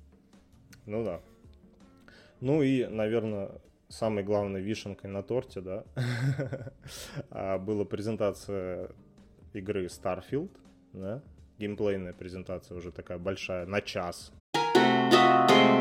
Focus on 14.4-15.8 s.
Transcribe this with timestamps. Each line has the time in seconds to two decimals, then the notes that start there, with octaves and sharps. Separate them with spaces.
14.54 A#4 G#5
14.75 C3 A3 F#4
15.11 F4 F#4 D#5 E5
15.48 C3 G#3 A3 C6